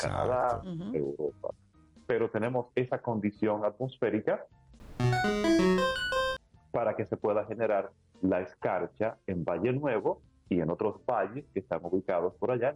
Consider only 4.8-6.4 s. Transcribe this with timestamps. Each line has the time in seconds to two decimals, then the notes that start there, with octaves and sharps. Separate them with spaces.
5.00 B2
5.12 F#5
5.24 G#3
5.44 E4
5.59 F#3
5.78 C5
5.96 F#6
6.12 C5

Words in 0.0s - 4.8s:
Canadá, Ujú. Europa. Pero tenemos esa condición atmosférica